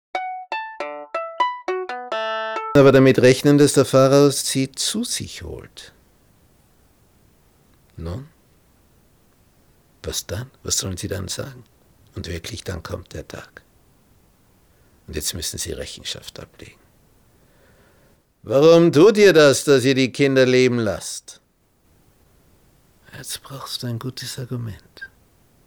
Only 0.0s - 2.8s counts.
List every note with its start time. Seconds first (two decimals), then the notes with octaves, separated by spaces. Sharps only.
0.15 F#5
0.52 A5
0.80 D3
1.14 E5
1.40 B5
1.68 F#4
1.89 B3
2.12 A3
2.56 A4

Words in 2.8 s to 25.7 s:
aber damit rechnen, dass der Pharao sie zu sich holt. Nun, was dann? Was sollen sie dann sagen? Und wirklich, dann kommt der Tag. Und jetzt müssen sie Rechenschaft ablegen. Warum tut ihr das, dass ihr die Kinder leben lasst? Jetzt brauchst du ein gutes Argument.